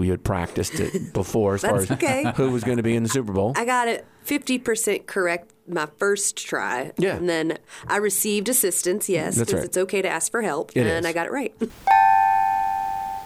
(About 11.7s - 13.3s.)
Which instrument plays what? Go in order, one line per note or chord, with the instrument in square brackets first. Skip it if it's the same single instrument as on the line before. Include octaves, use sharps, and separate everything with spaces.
[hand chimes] G5 A5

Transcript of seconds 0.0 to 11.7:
we had practiced it before as far as okay. who was going to be in the Super Bowl. I got it 50% correct my first try. Yeah. And then I received assistance, yes, because right. it's okay to ask for help. It and is. I got it right.